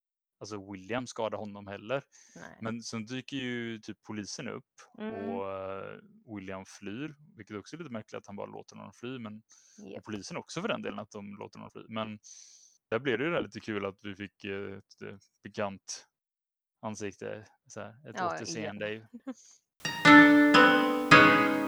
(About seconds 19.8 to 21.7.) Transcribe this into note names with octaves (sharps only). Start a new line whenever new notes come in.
A#5
D4 A4
B3 C4
G#3 B3 C#4 D#4 G#4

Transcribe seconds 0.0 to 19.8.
alltså William skada honom heller. nej. Men sen dyker ju typ polisen upp Mm. och eh, William flyr, vilket också är lite märkligt att han bara låter honom fly men och polisen också för den delen att de låter honom fly. Men där blev det ju lite kul att vi fick eh, ett eh, bekant ansikte, så här, ett Ja, återseende.